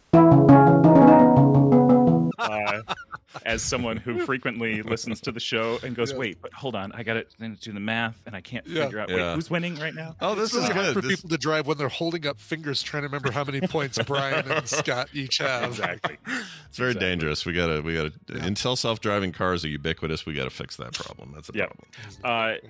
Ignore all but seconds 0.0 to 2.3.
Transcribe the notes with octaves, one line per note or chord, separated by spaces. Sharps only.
E3 E4
C#3
C#3 C#4
E3
E3 D#4
C#4
B3
D#4
B3
C#3
C#3
B3
B3
E3